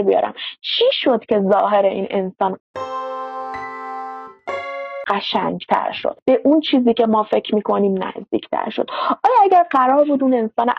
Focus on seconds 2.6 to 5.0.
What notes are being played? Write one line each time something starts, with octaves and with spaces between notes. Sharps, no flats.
C4 G4 A4 C5
B6
C#4 C#5 F5